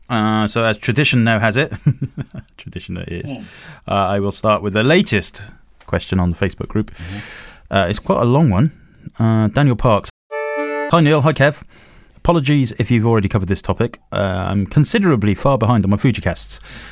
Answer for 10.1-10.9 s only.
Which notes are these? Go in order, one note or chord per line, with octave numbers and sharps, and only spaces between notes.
A4 D5
D4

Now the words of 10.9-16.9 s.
Hi, Neale. Hi, Kev. Apologies if you've already covered this topic. Uh, I'm considerably far behind on my Fujicasts.